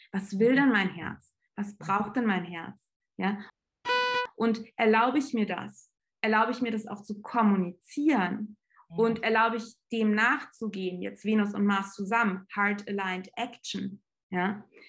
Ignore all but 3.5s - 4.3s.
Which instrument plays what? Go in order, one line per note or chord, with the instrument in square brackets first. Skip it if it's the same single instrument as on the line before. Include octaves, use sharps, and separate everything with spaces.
[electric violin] B4